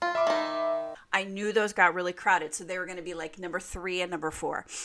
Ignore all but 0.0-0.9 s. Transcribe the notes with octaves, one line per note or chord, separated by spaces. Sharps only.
F4
E5 B5 D6
D#3 D#4